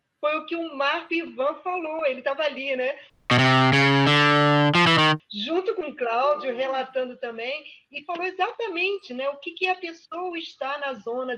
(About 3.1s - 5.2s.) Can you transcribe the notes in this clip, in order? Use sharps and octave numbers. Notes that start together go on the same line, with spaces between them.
B2
C3
C#3
D3
F3
E3
D#3